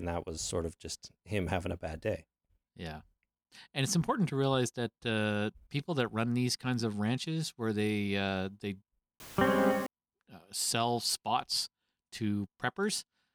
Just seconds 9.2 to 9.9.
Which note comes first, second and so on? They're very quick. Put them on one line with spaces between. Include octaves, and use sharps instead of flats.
G3 C4 C#4 G#3